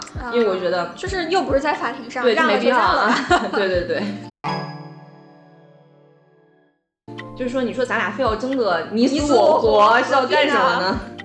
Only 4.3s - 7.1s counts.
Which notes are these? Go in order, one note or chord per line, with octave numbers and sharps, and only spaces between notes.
D3 E3 F#3 G#6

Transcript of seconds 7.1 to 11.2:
就是说，你说咱俩非要争个你你死我活，是要干什么呢？